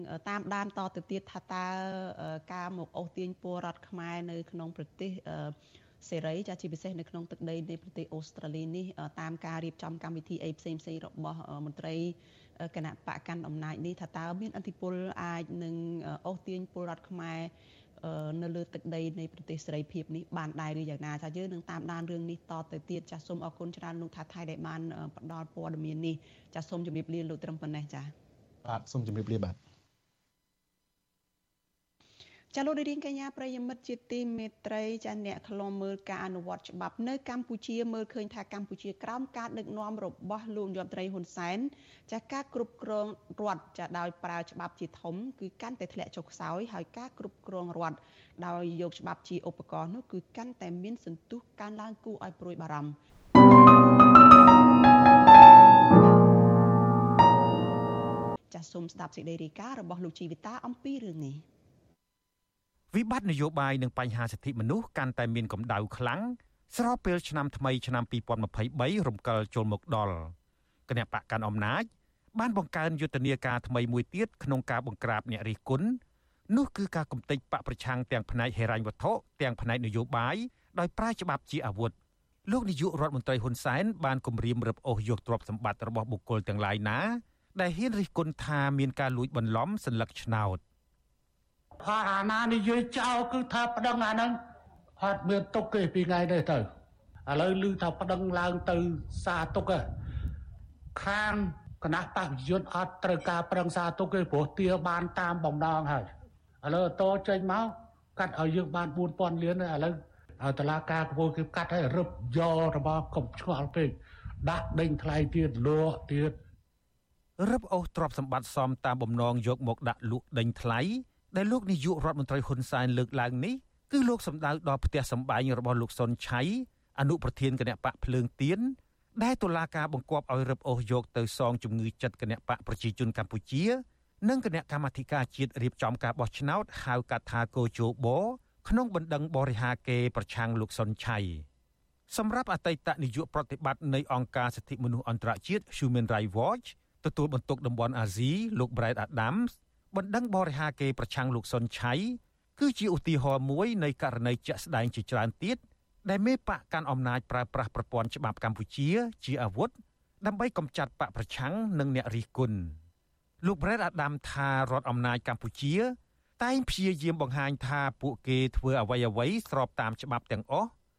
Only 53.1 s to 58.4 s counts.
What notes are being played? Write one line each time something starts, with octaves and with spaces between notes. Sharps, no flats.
B2 G3 C4 B5
C6
D#6
D#6
E6
D#6
A#5
G#5
G#5
A5
G#5
A5
A#2 F3 G#3
A#5